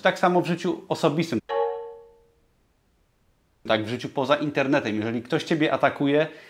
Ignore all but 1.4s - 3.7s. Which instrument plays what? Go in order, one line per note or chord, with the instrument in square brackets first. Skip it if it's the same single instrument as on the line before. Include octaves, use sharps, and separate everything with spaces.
[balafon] A#4 C#5 F#5 G#5 A5 C#6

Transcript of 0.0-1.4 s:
Tak samo w życiu osobistym,